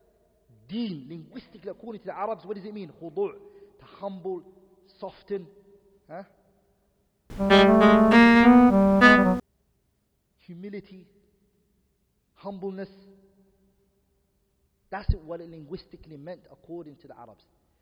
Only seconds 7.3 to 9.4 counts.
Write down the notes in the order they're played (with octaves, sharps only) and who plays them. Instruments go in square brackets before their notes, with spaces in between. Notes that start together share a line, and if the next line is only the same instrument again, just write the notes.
[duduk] G3
[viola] G3 [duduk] G#3
[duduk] A3
[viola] G#3
A#3
[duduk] B3
G3
[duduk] G#3 [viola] B3
[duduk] G3
F#3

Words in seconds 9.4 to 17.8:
humility, humbleness. That's what it linguistically meant according to the Arabs.